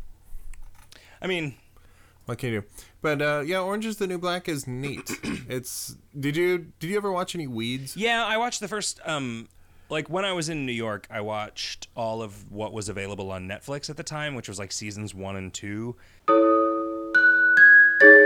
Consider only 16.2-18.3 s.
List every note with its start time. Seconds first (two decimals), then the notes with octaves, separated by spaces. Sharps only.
16.28 E4 A4 C#5 D#6
17.15 F#6
17.57 G#6
18.00 D#4 G#4 C#5 A6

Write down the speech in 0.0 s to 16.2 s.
I mean, What can you do? But uh, yeah, Orange is the New Black is neat. it's did you did you ever watch any Weeds? yeah, I watched the first. Um, like when I was in New York, I watched all of what was available on Netflix at the time, which was like seasons one and two,